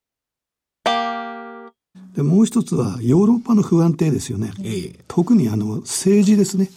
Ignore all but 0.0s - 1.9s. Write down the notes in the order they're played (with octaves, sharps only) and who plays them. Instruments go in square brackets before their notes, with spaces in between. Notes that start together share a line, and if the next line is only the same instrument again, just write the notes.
[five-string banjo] A#3 G4